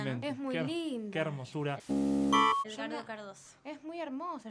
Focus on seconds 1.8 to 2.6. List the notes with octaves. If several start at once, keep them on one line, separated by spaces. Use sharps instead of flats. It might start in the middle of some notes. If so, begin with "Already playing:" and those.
C#2
A4 B5 C#6 D6